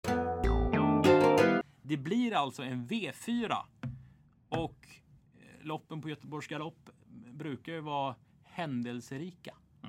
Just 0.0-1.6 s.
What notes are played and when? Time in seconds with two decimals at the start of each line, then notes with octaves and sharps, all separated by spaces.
0.04 F2 B3
0.44 A1 G4
0.73 D#3 A3 D4
1.04 D4 F#4 G#4 C5 F5 A5
1.21 A#3 C4
1.38 G3 B3 E4 B4 F5